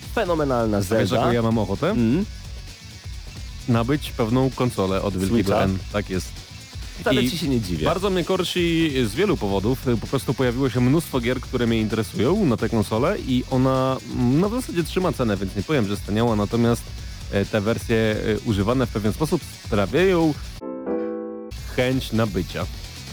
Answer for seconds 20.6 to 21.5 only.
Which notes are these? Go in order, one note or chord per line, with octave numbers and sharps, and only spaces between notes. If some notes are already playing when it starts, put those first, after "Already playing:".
Already playing: G3 C4 E4 A4 C5
A3 E4 G4 B4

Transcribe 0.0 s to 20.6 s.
fenomenalna Wiesz, Zelda. jaką ja mam ochotę? Mm. Nabyć pewną konsolę od Wielkiego Switcha? N. Tak jest. Wcale I ci się nie dziwię. Bardzo mnie korci z wielu powodów. Po prostu pojawiło się mnóstwo gier, które mnie interesują na tę konsolę i ona mm, no w zasadzie trzyma cenę, więc nie powiem, że staniała, natomiast e, te wersje e, używane w pewien sposób sprawiają